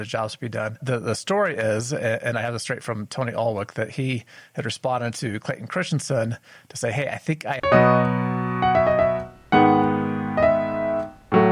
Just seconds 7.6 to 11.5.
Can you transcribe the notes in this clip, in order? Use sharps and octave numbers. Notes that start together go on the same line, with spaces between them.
C#5
B2 F#3 B3 D#5
F#5
E5
D#5
E5
G#2 D#3 G#3 B3 F#5
D#5
E5
A2 F#3 A3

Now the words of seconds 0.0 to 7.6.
to jobs to be done, the, the story is, and I have this straight from Tony Ulwick, that he had responded to Clayton Christensen to say, hey, I think I